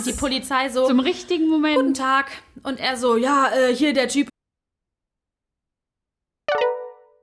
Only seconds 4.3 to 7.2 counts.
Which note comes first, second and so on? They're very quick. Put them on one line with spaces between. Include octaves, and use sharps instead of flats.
D5 F#5 A4 A#5 B4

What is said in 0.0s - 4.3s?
und die Polizei so. Zum richtigen Moment. Guten Tag. Und er so, ja, äh, hier der Typ.